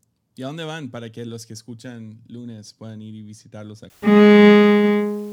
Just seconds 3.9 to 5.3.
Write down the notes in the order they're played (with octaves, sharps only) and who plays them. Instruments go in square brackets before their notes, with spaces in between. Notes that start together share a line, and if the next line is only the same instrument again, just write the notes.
[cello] G#3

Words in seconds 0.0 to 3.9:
¿Y a dónde van para que los que escuchan lunes puedan ir y visitarlos a